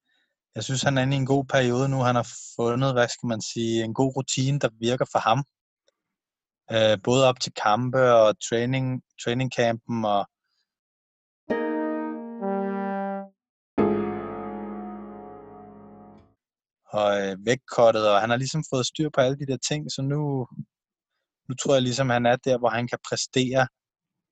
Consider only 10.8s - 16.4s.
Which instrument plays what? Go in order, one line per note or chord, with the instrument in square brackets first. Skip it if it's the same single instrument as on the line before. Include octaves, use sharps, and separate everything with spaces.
[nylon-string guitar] A#3 G#4 D#5 [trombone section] D#4
[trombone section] G3
[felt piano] A1 G#2 F4 G#4 A4